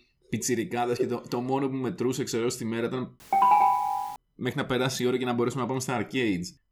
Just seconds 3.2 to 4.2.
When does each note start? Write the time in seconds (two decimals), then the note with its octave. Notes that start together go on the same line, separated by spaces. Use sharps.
3.33 G5
3.42 B5
3.51 G#5
3.60 G5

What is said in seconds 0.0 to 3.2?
πιτσιρικάδες και το, το μόνο που μετρούσε, ξέρω, στη μέρα ήταν